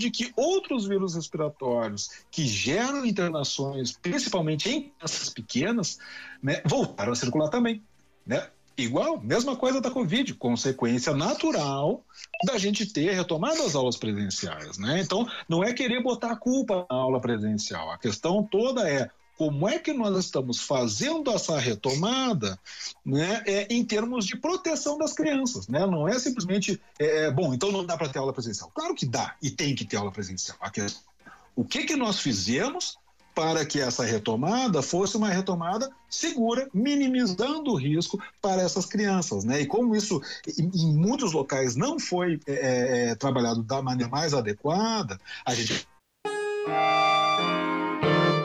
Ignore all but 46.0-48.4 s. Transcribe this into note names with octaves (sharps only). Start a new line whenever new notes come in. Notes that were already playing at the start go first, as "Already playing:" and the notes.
G#4
D#3 E5 F5 D6
F3 G#3 C4 D#4
D#3 F3 G3 A4 D5